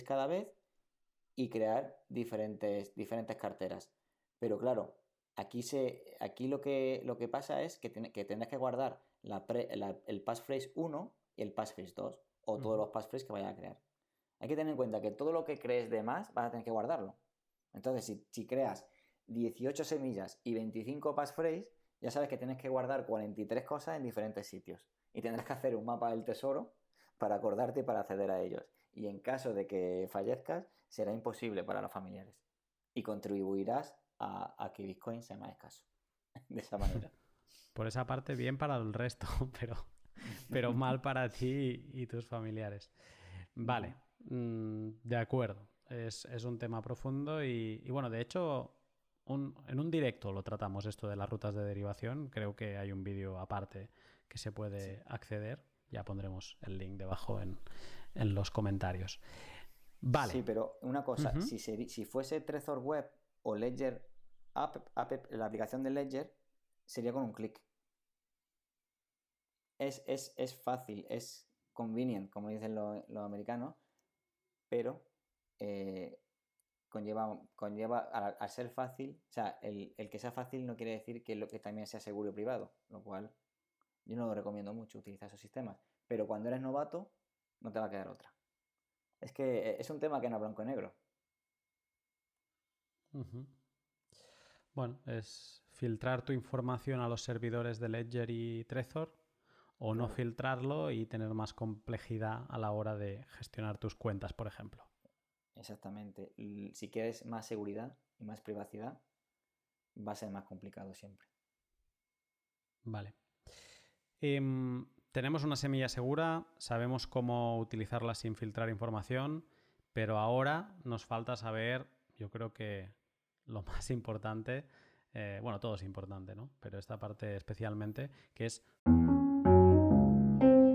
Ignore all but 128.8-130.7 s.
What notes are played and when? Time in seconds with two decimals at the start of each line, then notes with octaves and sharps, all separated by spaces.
128.86 E2
129.08 C#4
129.45 F#2
129.72 D#4
129.91 C#2
130.41 C4